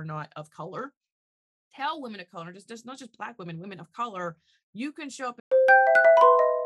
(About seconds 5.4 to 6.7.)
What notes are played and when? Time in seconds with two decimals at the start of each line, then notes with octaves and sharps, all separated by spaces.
5.51 C5
5.68 G5 G6
5.87 E5
5.95 F#6
6.05 E5
6.17 B5
6.21 B4 C6
6.39 D#5